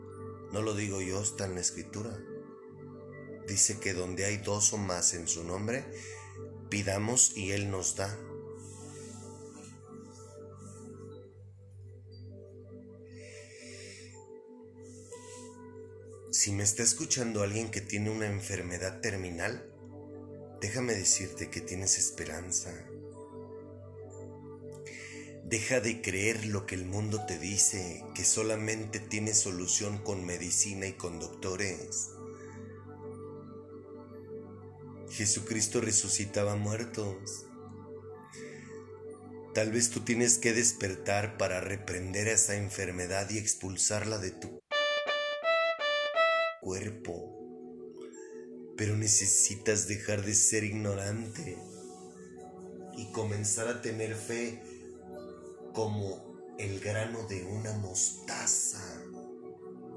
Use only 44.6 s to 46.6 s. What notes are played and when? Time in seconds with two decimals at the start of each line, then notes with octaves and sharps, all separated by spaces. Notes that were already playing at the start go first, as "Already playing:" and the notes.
44.73 D5
45.08 D5
45.45 E5
45.81 D5
46.16 E5